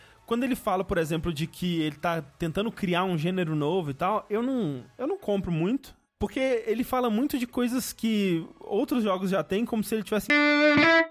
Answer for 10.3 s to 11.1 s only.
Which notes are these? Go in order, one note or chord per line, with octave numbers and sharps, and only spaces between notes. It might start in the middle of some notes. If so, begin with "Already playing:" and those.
Already playing: D4
D4
E4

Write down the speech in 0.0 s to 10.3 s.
quando ele fala, por exemplo, de que ele tá tentando criar um gênero novo e tal, eu não, eu não compro muito. Porque ele fala muito de coisas que outros jogos já têm, como se ele estivesse